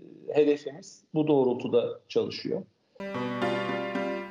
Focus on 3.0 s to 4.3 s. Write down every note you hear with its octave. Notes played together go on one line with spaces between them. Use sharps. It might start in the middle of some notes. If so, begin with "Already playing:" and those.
Already playing: G3
B2
G3 F4
G3
G3